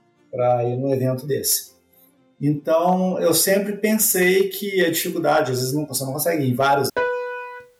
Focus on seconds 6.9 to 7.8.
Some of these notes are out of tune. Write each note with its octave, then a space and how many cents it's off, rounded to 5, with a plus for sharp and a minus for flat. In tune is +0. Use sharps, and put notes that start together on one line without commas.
B4 -5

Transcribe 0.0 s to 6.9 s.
para ir num evento desse. Então, eu sempre pensei que a dificuldade, às vezes não, você não consegue em vários